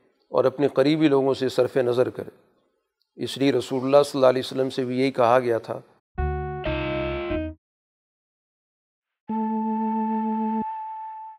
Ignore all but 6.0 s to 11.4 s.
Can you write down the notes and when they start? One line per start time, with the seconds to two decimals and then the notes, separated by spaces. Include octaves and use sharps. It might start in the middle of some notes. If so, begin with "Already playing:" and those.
6.18 D2 F#4
6.65 C2 D#4 F4 D#5
7.30 E2 B3 D#4
9.29 A3 A5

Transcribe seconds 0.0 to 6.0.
اور اپنے قریبی لوگوں سے صرف نظر کرے۔ اس لیے رسول اللہ صلی اللہ علیہ وسلم سے بھی یہی کہا گیا تھا